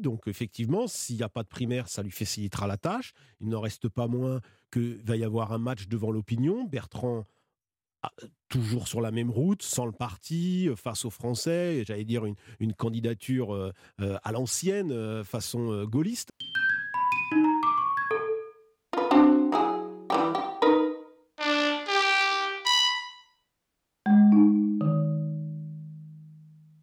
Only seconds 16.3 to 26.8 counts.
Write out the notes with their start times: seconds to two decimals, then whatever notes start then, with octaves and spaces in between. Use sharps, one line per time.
16.40 G7
16.55 G6
16.70 G#6
16.94 B5
17.12 D#7
17.32 D#4
17.44 A#5
17.63 D6
17.78 C#6
17.97 G#6
18.11 A4
18.93 F4 B4
19.11 C4 D4 F#4
19.52 F#3 E4 G#4
20.10 E3 G3 G4
20.35 G4
20.62 D#4 A#4 B4
21.40 D4
21.88 G4
22.65 B5
24.06 G#3
24.32 D#4
24.81 D#3